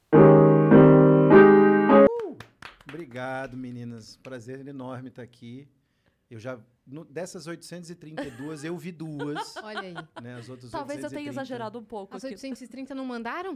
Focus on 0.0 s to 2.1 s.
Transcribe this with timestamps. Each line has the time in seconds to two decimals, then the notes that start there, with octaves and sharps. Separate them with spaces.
0.13 D#3 G#3 C#4 G4
0.71 D#3 G3 C4
1.30 G#3 D#4 G4
1.89 G#3 C#4 G#4